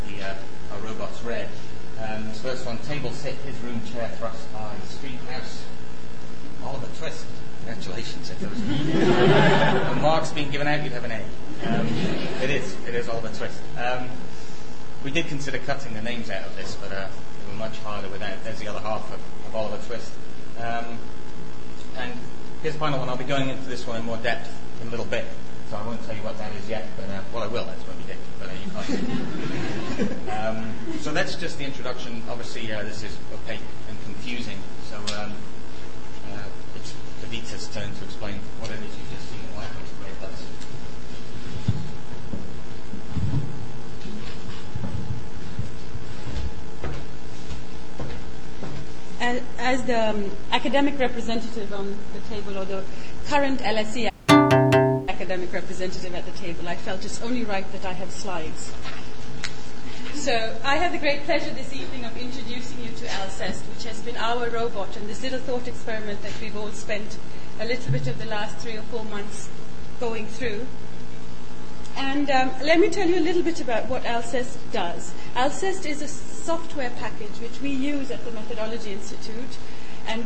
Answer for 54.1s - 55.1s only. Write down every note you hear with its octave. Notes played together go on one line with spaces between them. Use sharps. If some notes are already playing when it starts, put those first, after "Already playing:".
C3 D4
C3
C3